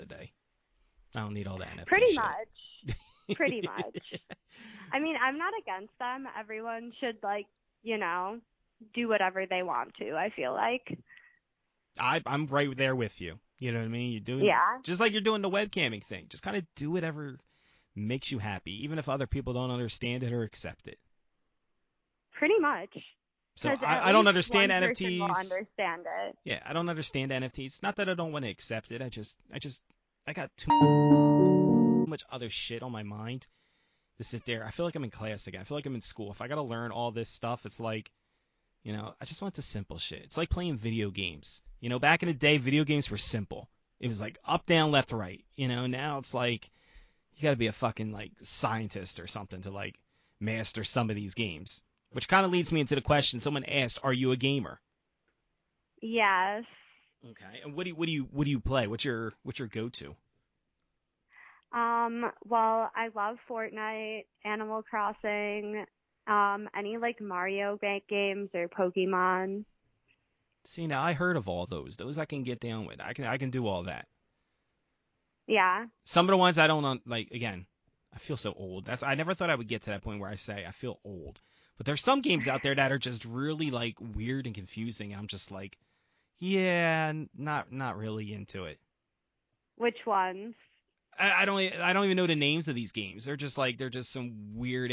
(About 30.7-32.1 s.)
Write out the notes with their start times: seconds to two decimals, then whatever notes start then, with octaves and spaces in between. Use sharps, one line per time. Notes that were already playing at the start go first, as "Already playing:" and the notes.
Already playing: D4 A#5
30.81 D3
31.10 D4
31.39 F#3
31.69 A#3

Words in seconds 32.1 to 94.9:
much other shit on my mind to sit there. I feel like I'm in class again. I feel like I'm in school. If I got to learn all this stuff, it's like, you know, I just want the simple shit. It's like playing video games. You know, back in the day, video games were simple. It was like up, down, left, right. You know, now it's like you got to be a fucking like scientist or something to like master some of these games. Which kind of leads me into the question someone asked, "Are you a gamer?" Yes. Okay. And what do you, what do you what do you play? What's your what's your go to? Um, well, I love Fortnite, Animal Crossing, um, any like Mario ga- games or Pokemon. See now I heard of all those. Those I can get down with. I can I can do all that. Yeah. Some of the ones I don't like again. I feel so old. That's I never thought I would get to that point where I say I feel old. But there's some games out there that are just really like weird and confusing. And I'm just like, yeah, not not really into it. Which ones? I, I don't I don't even know the names of these games. They're just like they're just some weird